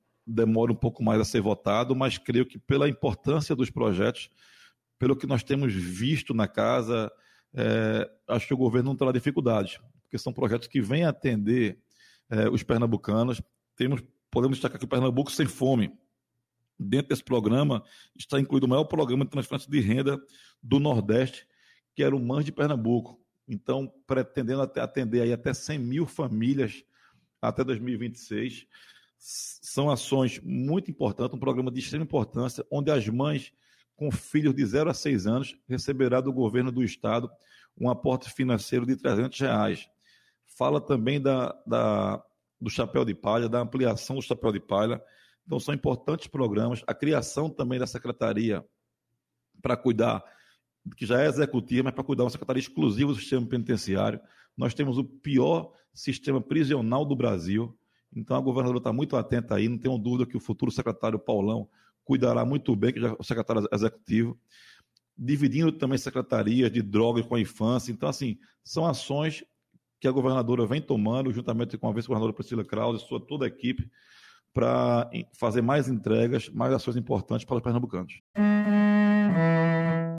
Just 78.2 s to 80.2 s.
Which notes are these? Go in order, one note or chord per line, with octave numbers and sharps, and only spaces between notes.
G#3
G#3
E3